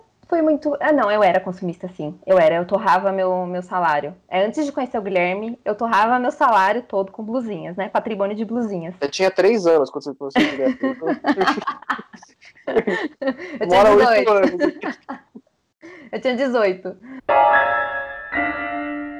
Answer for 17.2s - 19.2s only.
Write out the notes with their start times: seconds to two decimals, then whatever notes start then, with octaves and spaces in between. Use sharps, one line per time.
17.29 C#5 D5 E5 F5 G#5 A#5
17.51 E6 G#6 A6
18.32 D4 F5 A#6 B6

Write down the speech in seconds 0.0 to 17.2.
fui muito. Ah, não, eu era consumista, sim. Eu era, eu torrava meu, meu salário. É, antes de conhecer o Guilherme, eu torrava meu salário todo com blusinhas, né? Patrimônio de blusinhas. Eu tinha três anos quando você conheceu o Guilherme. eu tinha 18. anos. eu tinha 18.